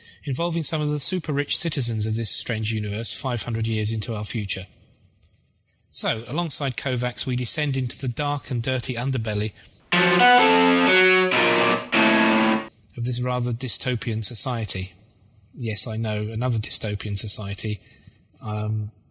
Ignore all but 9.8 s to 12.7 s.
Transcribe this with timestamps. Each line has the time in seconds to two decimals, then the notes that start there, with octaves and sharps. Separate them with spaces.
9.94 F3 F#3
10.20 B3 F#5
10.39 C4 A4
10.87 F#3
11.33 B1 A#2
11.94 D#2 A2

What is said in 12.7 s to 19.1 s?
of this rather dystopian society. Yes, I know, another dystopian society. Um,